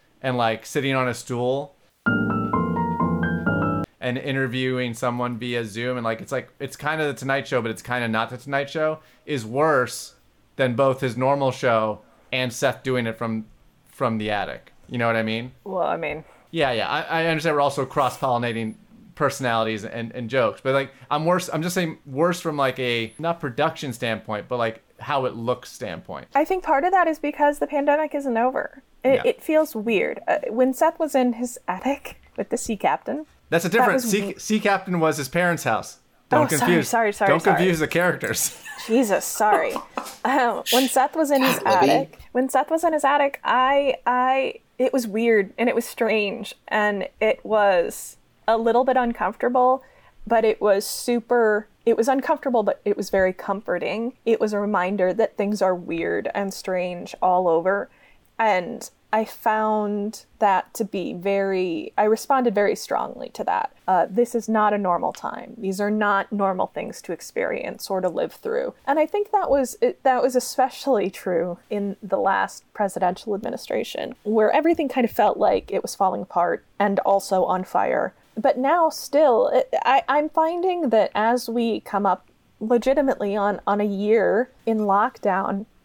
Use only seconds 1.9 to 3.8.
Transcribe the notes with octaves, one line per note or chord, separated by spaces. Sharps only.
A#1 A2 G3 A#3 D4 F6
E6
F2 E3 A#3 C6
A#5
F2 E3 A#3 C6
G6
A1 G2 E3 F6
E6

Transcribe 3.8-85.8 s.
and interviewing someone via Zoom and like it's like it's kind of the Tonight Show, but it's kind of not the Tonight Show is worse than both his normal show and Seth doing it from from the attic. You know what I mean? Well, I mean, yeah, yeah. I, I understand we're also cross pollinating personalities and, and jokes, but like I'm worse. I'm just saying worse from like a not production standpoint, but like how it looks standpoint. I think part of that is because the pandemic isn't over. It, yeah. it feels weird. Uh, when Seth was in his attic with the sea captain. That's a different. Sea, sea captain was his parents' house. Don't oh, confuse. Sorry, sorry, sorry. Don't sorry. confuse the characters. Jesus, sorry. Um, when Seth was in his attic, when Seth was in his attic, I, I, it was weird and it was strange and it was a little bit uncomfortable, but it was super. It was uncomfortable, but it was very comforting. It was a reminder that things are weird and strange all over, and I found that to be very, I responded very strongly to that. Uh, this is not a normal time. These are not normal things to experience or to live through. And I think that was, that was especially true in the last presidential administration, where everything kind of felt like it was falling apart and also on fire. But now, still, it, I, I'm finding that as we come up legitimately on, on a year in lockdown,